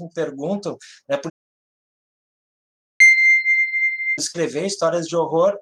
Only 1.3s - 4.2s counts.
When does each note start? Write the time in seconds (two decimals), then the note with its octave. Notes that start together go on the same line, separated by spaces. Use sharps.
3.00 C7